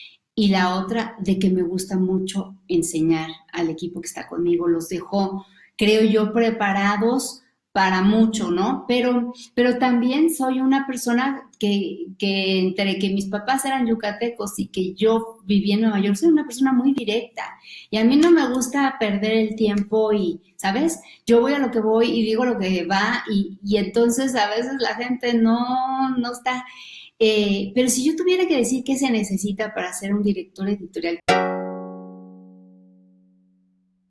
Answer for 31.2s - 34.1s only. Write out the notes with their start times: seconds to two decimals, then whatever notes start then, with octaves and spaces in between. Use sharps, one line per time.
31.28 F#3 C#4 F#4 G4 A#4 E5